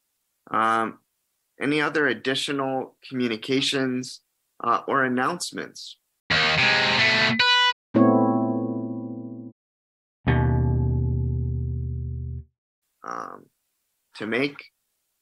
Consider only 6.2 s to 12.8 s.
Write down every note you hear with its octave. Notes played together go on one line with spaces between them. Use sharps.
D#2 D#3
C3 G#3
B2 A3
B4
A#2 A3 B3 C4 E4 C#5
D#2 B2